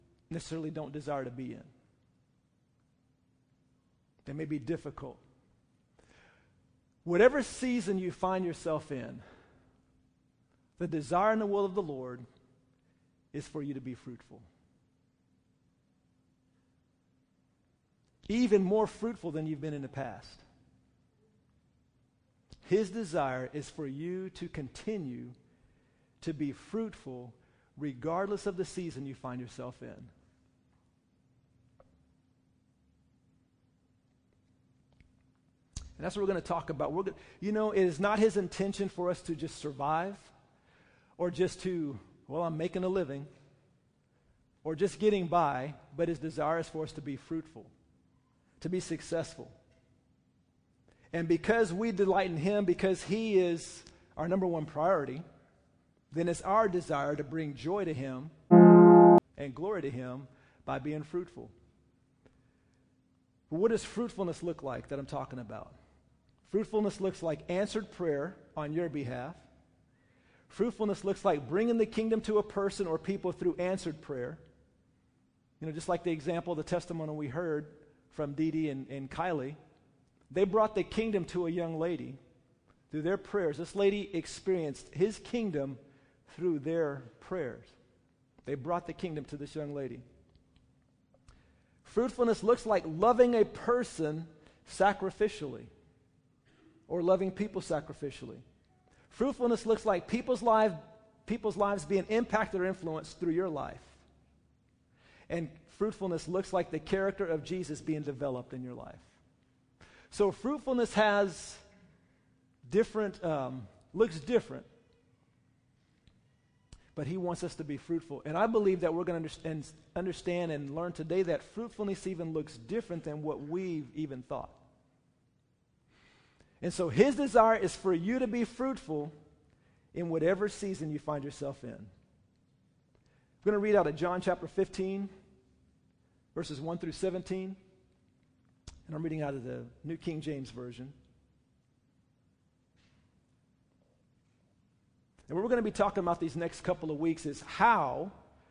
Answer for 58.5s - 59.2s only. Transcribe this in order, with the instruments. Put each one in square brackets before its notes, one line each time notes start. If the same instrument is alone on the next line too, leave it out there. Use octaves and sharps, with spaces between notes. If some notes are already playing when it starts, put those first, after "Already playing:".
Already playing: [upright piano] F3 G#3